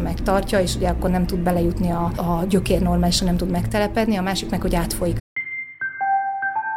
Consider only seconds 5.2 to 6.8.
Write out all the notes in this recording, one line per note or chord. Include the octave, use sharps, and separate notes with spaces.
C7
G6
G5
G6
A5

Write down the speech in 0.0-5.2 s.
megtartja, és ugye akkor nem tud belejutni a, a gyökér normálisan, nem tud megtelepedni, a másik meg, hogy átfolyik